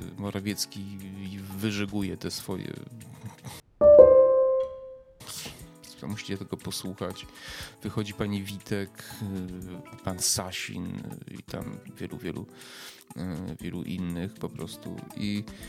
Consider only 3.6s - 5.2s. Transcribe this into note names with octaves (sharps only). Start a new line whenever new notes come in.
D5
C5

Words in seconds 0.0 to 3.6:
Morawiecki i wyżyguje te swoje